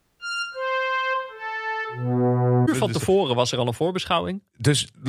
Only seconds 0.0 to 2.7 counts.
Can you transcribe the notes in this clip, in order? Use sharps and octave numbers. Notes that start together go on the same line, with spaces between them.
F6
C5
A4
B2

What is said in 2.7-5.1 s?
Uur van Dus- tevoren was er al een voorbeschouwing. dus